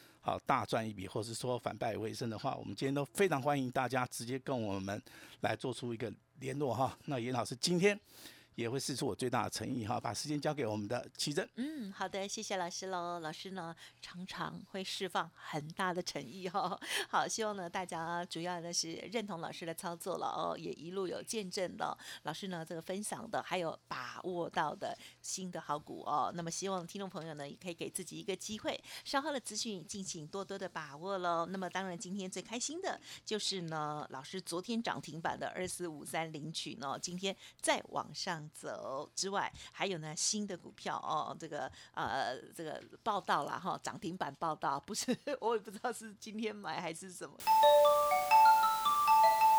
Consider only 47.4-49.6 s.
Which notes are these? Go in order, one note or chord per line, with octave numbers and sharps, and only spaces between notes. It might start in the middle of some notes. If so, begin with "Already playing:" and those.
A5
D5
D6
F#5
A5
F6
E6
D6
A5
E5
A5